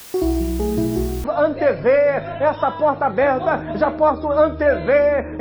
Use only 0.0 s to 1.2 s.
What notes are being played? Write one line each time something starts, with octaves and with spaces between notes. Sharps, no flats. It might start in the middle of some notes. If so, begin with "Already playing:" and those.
F#4
B1 E4
F#3
A3 G#4
B2 E4
B1 F#4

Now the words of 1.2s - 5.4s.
antever essa porta aberta, já posso antever